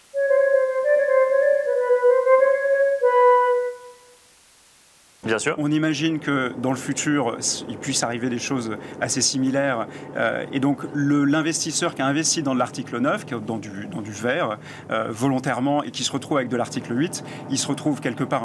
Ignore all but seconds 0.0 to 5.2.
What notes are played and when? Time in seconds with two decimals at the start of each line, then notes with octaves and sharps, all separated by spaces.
0.14 C#5
0.29 C5
0.37 C#5
0.53 C5
0.68 C5
0.84 D5
0.97 C#5
1.07 C5
1.31 C#5
1.42 D5
1.54 C#5
1.66 B4
1.78 B4
1.93 B4
2.08 C5
2.24 C5
2.40 C#5
2.55 C#5
2.71 C#5
3.01 B4